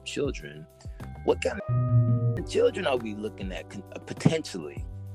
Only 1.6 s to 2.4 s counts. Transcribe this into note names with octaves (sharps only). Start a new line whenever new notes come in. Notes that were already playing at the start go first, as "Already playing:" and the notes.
Already playing: D#5
B2
A#2
A#3